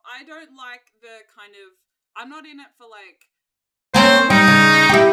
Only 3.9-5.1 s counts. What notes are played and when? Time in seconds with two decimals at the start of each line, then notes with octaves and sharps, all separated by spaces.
3.94 A#3 C4 C#4 C5
4.30 G3 D#4
4.48 C#3
4.89 E4 G4